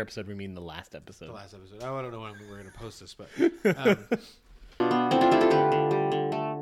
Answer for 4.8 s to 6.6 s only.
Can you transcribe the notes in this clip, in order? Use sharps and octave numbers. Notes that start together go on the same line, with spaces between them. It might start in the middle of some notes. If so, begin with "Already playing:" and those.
Already playing: B2 D4 F4
B3
A3 C4 E4
D4 F4
A3 E4 G4
F4 A4
D3 G4 B4
D3
G3
D3
A3